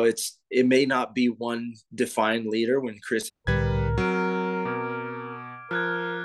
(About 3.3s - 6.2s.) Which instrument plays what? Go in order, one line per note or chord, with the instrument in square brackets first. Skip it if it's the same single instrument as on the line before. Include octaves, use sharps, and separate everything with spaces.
[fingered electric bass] C2 A2 D3 [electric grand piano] G3 B4 G#6 [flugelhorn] A#4
[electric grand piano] F#3 [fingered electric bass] C4 [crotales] F6 D7
[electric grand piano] B2 [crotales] D6 G#6
[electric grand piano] F3 [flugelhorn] A#4 [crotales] F6 F#6 G#6